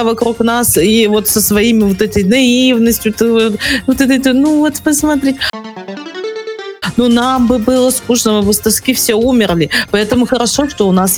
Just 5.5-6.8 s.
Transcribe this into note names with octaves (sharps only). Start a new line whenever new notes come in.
A3
A3
F#3
G3
D4
E4
F#4
A4
A4
A4
G4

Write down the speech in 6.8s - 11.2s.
ну, нам бы было скучно, мы бы с тоски все умерли. Поэтому хорошо, что у нас